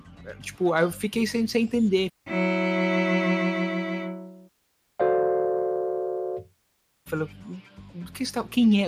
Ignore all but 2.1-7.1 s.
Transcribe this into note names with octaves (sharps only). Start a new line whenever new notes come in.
F#3 E4
F#4 A4 C5 D5 F5